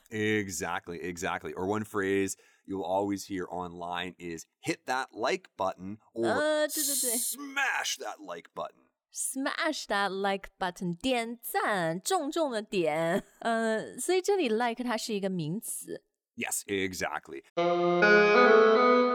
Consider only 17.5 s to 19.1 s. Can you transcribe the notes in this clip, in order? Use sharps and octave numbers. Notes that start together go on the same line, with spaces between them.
F3
G#3
B3
A3
B3